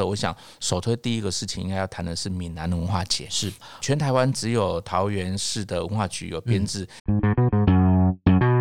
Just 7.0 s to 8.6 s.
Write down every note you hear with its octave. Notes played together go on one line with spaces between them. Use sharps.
G#2
G#2
B2
G#2
F#2
F#2
B2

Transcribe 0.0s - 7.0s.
我想，首推第一个事情应该要谈的是闽南文化节。是全台湾只有桃园市的文化局有编制。